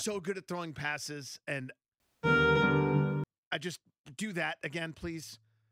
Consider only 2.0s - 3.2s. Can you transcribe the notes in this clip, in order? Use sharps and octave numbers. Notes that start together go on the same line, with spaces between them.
D#2 D3 G3 B3 A#4
D3 G3 B3